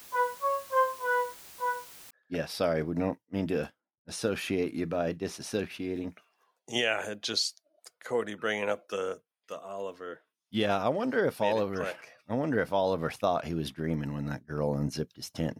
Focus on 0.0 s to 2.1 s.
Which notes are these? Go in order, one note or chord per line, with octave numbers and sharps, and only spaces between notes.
B4
C#5
C5
B4
B4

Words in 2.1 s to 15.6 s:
Yeah. Sorry, we don't mean to associate you by disassociating. Yeah, it just Cody bringing up the the Oliver. Yeah, I wonder if Oliver. I wonder if Oliver thought he was dreaming when that girl unzipped his tent and